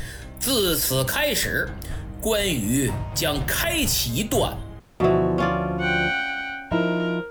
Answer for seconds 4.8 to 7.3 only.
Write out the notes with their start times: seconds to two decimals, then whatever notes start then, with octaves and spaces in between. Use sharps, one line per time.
5.00 D2 B2 E3 F3 F#4
5.38 C#4 F4 D5
5.80 F#5 G5
6.71 F3 D#4 E4 A#4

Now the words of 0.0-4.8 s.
自此开始，关羽将开启一段